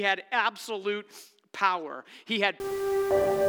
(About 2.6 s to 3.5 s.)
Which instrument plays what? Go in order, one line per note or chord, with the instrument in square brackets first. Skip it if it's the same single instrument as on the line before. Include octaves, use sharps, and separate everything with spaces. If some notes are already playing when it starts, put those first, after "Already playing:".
Already playing: [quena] G4
[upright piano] D5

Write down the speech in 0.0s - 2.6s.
had absolute power. He had